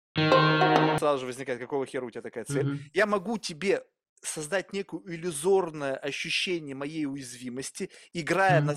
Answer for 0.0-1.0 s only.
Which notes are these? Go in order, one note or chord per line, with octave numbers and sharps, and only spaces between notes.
D#3
C5
F#4
D#4